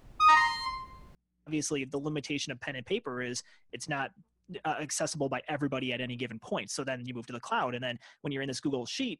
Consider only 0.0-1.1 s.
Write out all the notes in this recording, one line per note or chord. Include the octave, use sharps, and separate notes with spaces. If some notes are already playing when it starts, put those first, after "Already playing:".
D#6
A#5
C6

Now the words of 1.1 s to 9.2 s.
obviously the limitation of pen and paper is it's not uh, accessible by everybody at any given point. So then you move to the cloud, and then when you're in this Google Sheet,